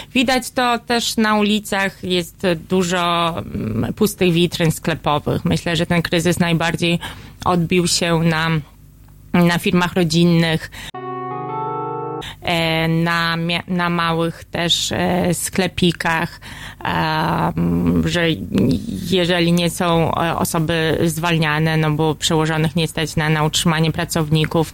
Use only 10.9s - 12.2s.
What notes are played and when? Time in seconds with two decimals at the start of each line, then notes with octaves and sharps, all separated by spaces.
10.94 C3 F#4
11.31 D#3 G#4
11.49 A4
11.67 D#3 A#4
12.03 D#3